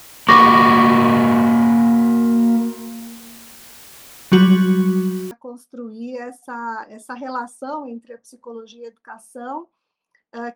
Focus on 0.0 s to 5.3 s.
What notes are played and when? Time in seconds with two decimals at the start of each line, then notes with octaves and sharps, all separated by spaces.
0.29 A#3 F#4 B4 C#6 D6 A#6
4.32 F#3 G3 F#4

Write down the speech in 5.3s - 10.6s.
a construir essa, essa relação entre a psicologia e a educação, uh,